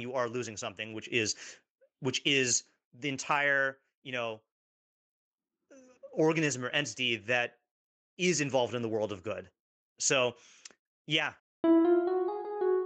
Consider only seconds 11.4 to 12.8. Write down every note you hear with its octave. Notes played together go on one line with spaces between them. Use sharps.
E4
F4
F#4
G#4
G#4
F#4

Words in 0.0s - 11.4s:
you are losing something, which is which is the entire, you know, organism or entity that is involved in the world of good. So, yeah,